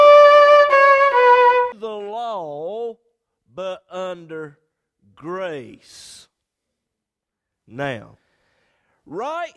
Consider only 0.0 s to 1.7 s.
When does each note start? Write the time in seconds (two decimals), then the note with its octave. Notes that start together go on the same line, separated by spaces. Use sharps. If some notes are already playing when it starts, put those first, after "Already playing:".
Already playing: D5
0.71 C#5
1.14 B4